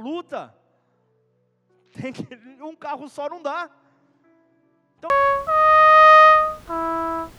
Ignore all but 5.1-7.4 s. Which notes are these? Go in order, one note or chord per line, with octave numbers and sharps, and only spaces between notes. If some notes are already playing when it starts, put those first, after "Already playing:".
Already playing: C#5
D#5
E4